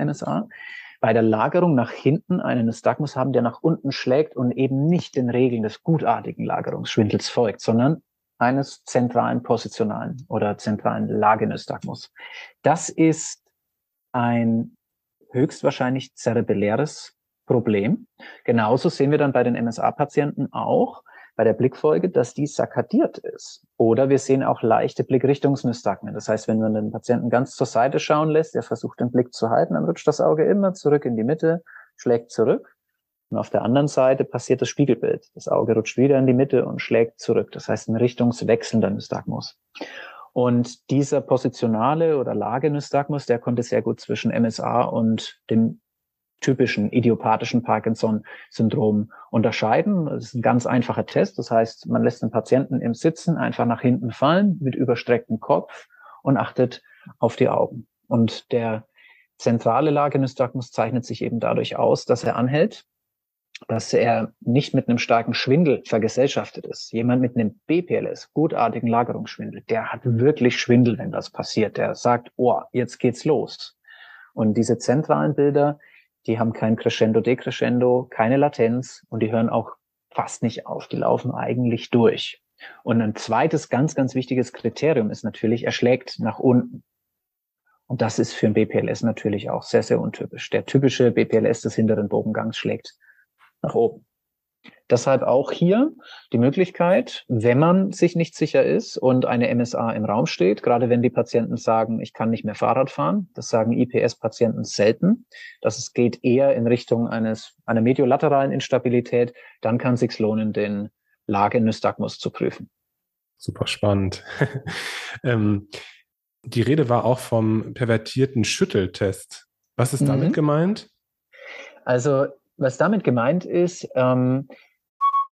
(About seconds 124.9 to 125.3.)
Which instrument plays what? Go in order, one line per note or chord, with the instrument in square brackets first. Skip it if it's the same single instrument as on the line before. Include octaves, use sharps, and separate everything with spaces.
[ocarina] C#6
C#6